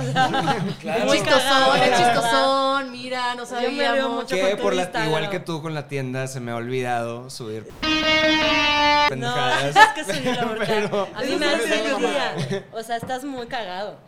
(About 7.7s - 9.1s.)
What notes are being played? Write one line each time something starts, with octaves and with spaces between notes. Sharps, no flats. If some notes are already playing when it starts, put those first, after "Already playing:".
D#4
D#4
D#4
D4